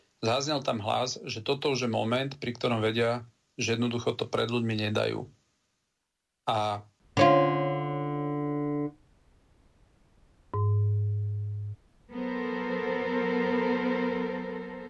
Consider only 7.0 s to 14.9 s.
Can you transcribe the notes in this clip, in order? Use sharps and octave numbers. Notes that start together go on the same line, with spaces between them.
D3 C#4 F4
G#2
F#3 B3 A4 A#4 C5